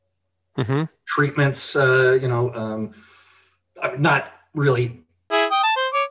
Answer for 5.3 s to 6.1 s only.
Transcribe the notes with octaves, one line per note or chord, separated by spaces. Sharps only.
E4 G#4
G5 D#6
A5
C5
C#5 D6